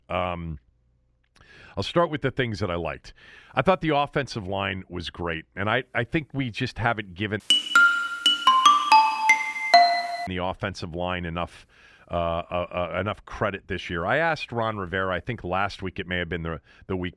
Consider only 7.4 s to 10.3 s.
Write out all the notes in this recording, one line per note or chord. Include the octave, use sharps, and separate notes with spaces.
F#7
F6
F#7
C6
D6
A5
C7
F5